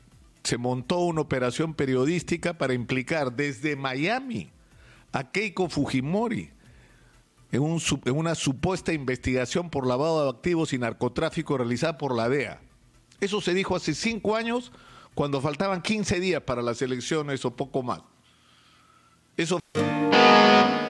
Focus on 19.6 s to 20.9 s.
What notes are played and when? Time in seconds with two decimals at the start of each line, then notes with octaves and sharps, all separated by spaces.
19.75 D#3 A#3 D4
20.13 F#2 F#3 G#3 B3